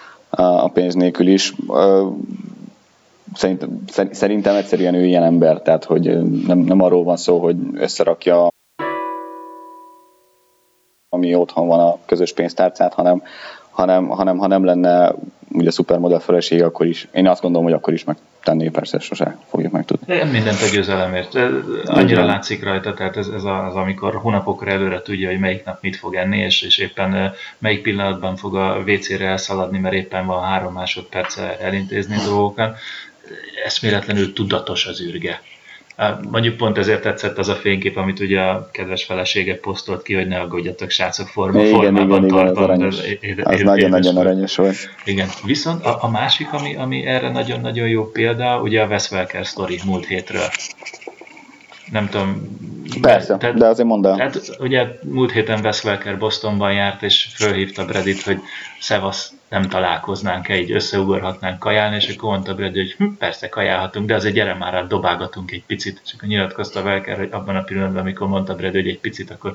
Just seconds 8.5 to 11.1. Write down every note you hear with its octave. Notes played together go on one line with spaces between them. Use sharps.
E4 F#4 B4 C#5 D5